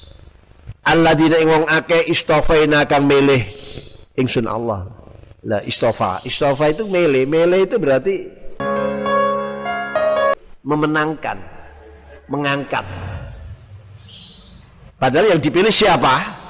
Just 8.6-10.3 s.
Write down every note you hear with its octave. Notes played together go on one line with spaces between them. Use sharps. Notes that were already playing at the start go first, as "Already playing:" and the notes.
Already playing: C#2 C#3 G#3 C#5
C5
C#5
F5
D#5
C#5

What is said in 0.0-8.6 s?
Alladzina ing wong akeh istofaina kang milih ingsun Allah. Lah istofa, istofa itu milih, milih itu berarti